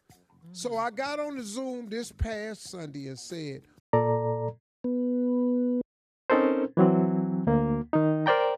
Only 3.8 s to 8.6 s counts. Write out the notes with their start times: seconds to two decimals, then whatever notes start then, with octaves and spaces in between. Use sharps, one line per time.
3.93 A#2 A4 D5 A#5
4.84 B3
6.30 C4 C#4 D#4 A4 A#4 C5
6.77 E3 F#3 C4
7.47 D2 A#3
7.93 D#3 D#4
8.26 A#4 C5 D5 G5 A#5